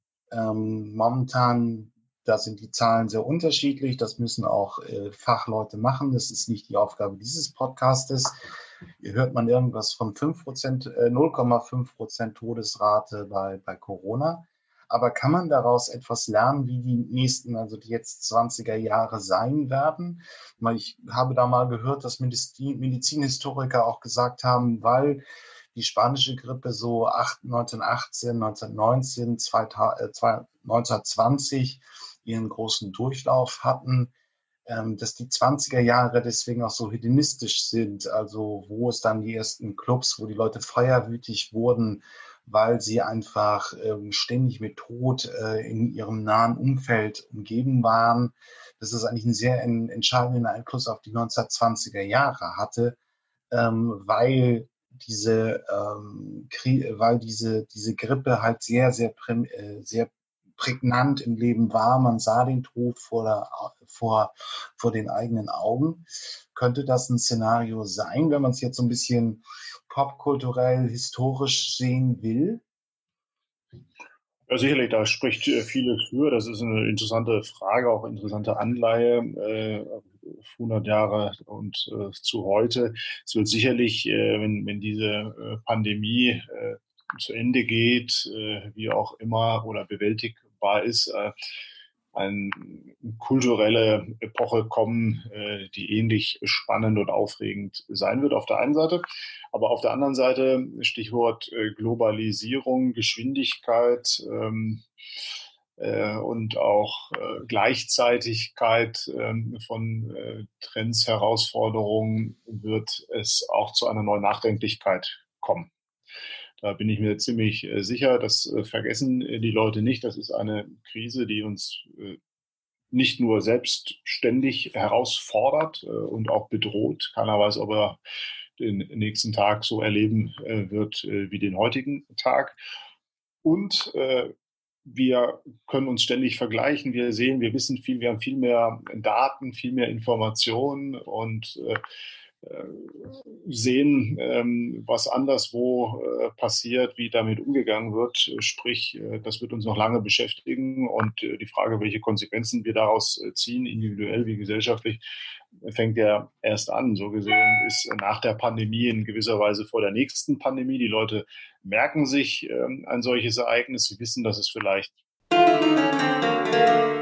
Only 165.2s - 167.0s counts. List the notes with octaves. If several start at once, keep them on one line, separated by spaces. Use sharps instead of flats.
A3 F4
E4
D3
D#4
D3 C#4
C#4
D3 C4
F#3 A#3
A3
A#3
D3 A#3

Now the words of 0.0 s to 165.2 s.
Ähm, momentan, da sind die Zahlen sehr unterschiedlich. Das müssen auch äh, Fachleute machen. Das ist nicht die Aufgabe dieses Podcastes. Hier hört man irgendwas von 5%, äh, 0,5 Prozent Todesrate bei, bei Corona. Aber kann man daraus etwas lernen, wie die nächsten, also die jetzt 20er Jahre sein werden? Ich habe da mal gehört, dass Medizin, Medizinhistoriker auch gesagt haben, weil die spanische Grippe so 1918, 1919, 1920 ihren großen Durchlauf hatten, ähm, dass die 20er Jahre deswegen auch so hedonistisch sind, also wo es dann die ersten Clubs, wo die Leute feuerwütig wurden, weil sie einfach ähm, ständig mit Tod äh, in ihrem nahen Umfeld umgeben waren. Das ist eigentlich einen sehr entscheidenden Einfluss auf die 1920er Jahre hatte, ähm, weil diese, ähm, weil diese, diese Grippe halt sehr, sehr, äh, sehr prägnant im Leben war. Man sah den Tod vor, der, vor, vor den eigenen Augen. Könnte das ein Szenario sein, wenn man es jetzt so ein bisschen popkulturell, historisch sehen will? Ja, sicherlich, da spricht äh, vieles für. Das ist eine interessante Frage, auch interessante Anleihe. Äh, 100 Jahre und äh, zu heute. Es wird sicherlich, äh, wenn, wenn diese äh, Pandemie äh, zu Ende geht, äh, wie auch immer, oder bewältigbar ist, eine kulturelle Epoche kommen, die ähnlich spannend und aufregend sein wird auf der einen Seite. Aber auf der anderen Seite, Stichwort Globalisierung, Geschwindigkeit ähm, äh, und auch äh, Gleichzeitigkeit ähm, von äh, Trends, Herausforderungen, wird es auch zu einer neuen Nachdenklichkeit kommen. Da bin ich mir ziemlich äh, sicher, das äh, vergessen äh, die Leute nicht. Das ist eine Krise, die uns nicht nur selbstständig herausfordert und auch bedroht. Keiner weiß, ob er den nächsten Tag so erleben wird wie den heutigen Tag. Und wir können uns ständig vergleichen. Wir sehen, wir wissen viel, wir haben viel mehr Daten, viel mehr Informationen und äh, sehen, ähm, was anderswo äh, passiert, wie damit umgegangen wird. Sprich, äh, das wird uns noch lange beschäftigen und die Frage, welche Konsequenzen wir daraus ziehen, individuell wie gesellschaftlich, fängt ja erst an. So gesehen ist nach der Pandemie in gewisser Weise vor der nächsten Pandemie. Die Leute merken sich ähm, ein solches Ereignis. Sie wissen, dass es vielleicht